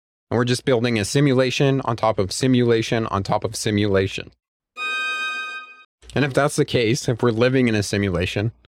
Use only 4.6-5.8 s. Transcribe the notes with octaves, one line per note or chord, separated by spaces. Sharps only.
D#6 G6